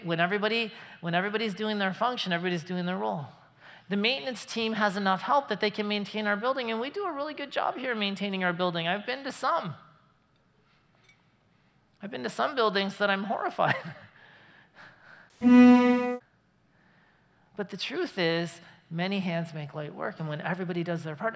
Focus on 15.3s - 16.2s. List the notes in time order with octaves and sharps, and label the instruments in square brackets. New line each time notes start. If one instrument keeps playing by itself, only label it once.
[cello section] B3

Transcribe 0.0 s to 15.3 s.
When everybody when everybody's doing their function, everybody's doing their role. The maintenance team has enough help that they can maintain our building, and we do a really good job here maintaining our building. I've been to some. I've been to some buildings that I'm horrified.